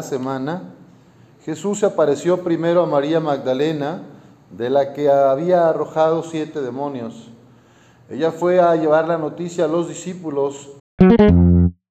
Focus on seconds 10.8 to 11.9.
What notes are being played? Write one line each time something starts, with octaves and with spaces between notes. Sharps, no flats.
F#3
A#3
G#3
F2